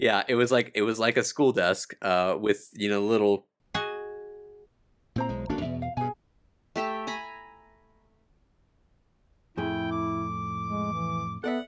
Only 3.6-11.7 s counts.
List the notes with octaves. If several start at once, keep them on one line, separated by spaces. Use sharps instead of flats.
F#4 G#4 D#5 F#5 G#5
A#2 C4 E4 C5 A#5
B1 G#3
G1 A#3 C#4 D4 F#4 A4
E2 B2 E5
F5
G2 B2 G#4 G#5
A3 G4 E5 G5
G#5 A#5 B5
F2 A2 E4 G#4 G5
D6
G#3
E3
B3 A4 D5 E5 F#5